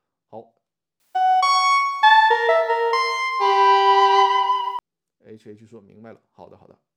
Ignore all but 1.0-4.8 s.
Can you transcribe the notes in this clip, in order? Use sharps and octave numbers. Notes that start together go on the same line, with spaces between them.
F#5
C#6
A5
A#4
E5
A#4
C6
G4 B5